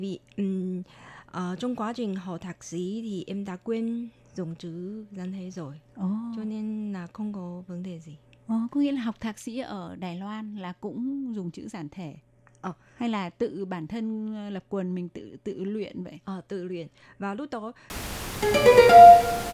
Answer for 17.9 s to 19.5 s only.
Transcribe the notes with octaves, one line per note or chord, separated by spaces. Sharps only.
G#4
D5
B4
A#4
F5